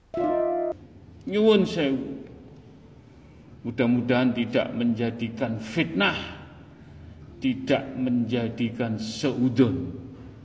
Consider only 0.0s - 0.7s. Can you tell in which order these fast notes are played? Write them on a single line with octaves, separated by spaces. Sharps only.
E5 F4 D5 D#4